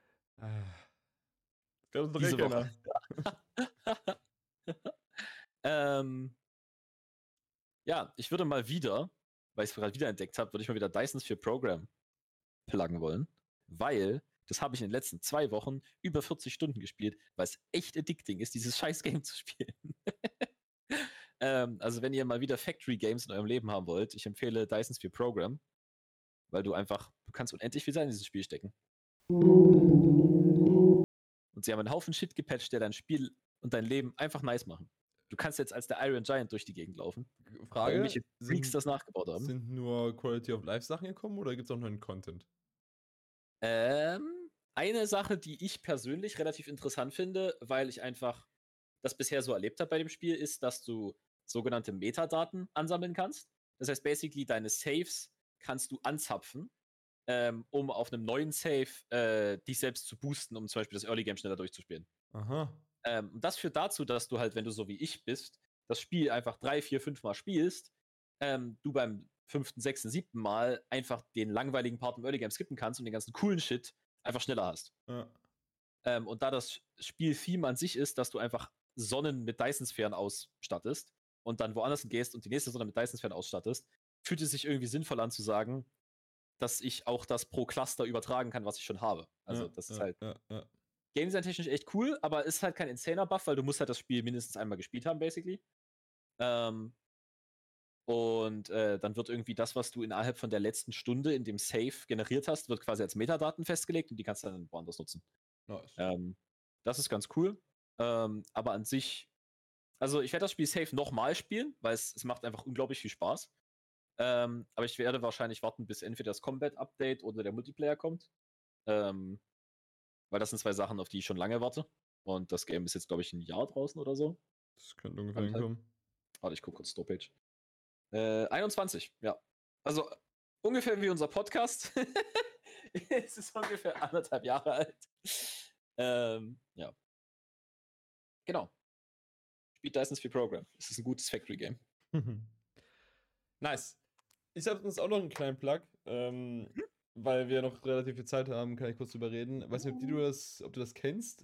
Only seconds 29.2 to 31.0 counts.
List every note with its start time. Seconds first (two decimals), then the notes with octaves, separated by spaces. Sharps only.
29.30 F3
29.42 E3 F#3
29.65 F#3
29.73 D#3 F3
29.83 D#3
29.89 D3 E3
30.03 D3 E3
30.19 D#3 F3
30.56 F3
30.67 E3 F#3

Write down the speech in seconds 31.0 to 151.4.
Und sie haben einen Haufen Shit gepatcht, der dein Spiel und dein Leben einfach nice machen. Du kannst jetzt als der Iron Giant durch die Gegend laufen. Frage, welche Freaks das nachgebaut haben. Sind nur Quality of Life Sachen gekommen oder gibt es auch neuen Content? Ähm, eine Sache, die ich persönlich relativ interessant finde, weil ich einfach das bisher so erlebt habe bei dem Spiel, ist, dass du sogenannte Metadaten ansammeln kannst. Das heißt, basically, deine Saves kannst du anzapfen, ähm, um auf einem neuen Save äh, dich selbst zu boosten, um zum Beispiel das Early Game schneller durchzuspielen. Aha. Ähm, und das führt dazu, dass du halt, wenn du so wie ich bist, das Spiel einfach drei, vier, fünf Mal spielst, ähm, du beim fünften, sechsten, siebten Mal einfach den langweiligen Part im Early Game skippen kannst und den ganzen coolen Shit einfach schneller hast. Ja. Ähm, und da das Spiel-Theme an sich ist, dass du einfach Sonnen mit Dyson-Sphären ausstattest und dann woanders gehst und die nächste Sonne mit Dyson-Sphären ausstattest, fühlt es sich irgendwie sinnvoll an zu sagen, dass ich auch das pro Cluster übertragen kann, was ich schon habe. Also ja, das ist ja, halt Ja. Game Design technisch echt cool, aber ist halt kein insaner Buff, weil du musst halt das Spiel mindestens einmal gespielt haben, basically. Ähm, und äh, dann wird irgendwie das, was du innerhalb von der letzten Stunde in dem Save generiert hast, wird quasi als Metadaten festgelegt und die kannst du dann woanders nutzen. Nice. Ähm, das ist ganz cool. Ähm, aber an sich, also ich werde das Spiel safe nochmal spielen, weil es, es macht einfach unglaublich viel Spaß. Ähm, aber ich werde wahrscheinlich warten, bis entweder das Combat-Update oder der Multiplayer kommt. Ähm, weil das sind zwei Sachen, auf die ich schon lange warte. Und das Game ist jetzt, glaube ich, ein Jahr draußen oder so. Das könnte ungefähr hinkommen. Warte, ich gucke kurz Stopage. Äh, 21, ja. Also ungefähr wie unser Podcast. es ist ungefähr anderthalb Jahre alt. Ähm, ja. Genau. Spielt Dyson's Free Program. Es ist ein gutes Factory-Game. nice. Ich habe uns auch noch einen kleinen Plug. Ähm, weil wir noch relativ viel Zeit haben, kann ich kurz drüber reden. Weiß nicht, ob, du, das, ob du das kennst.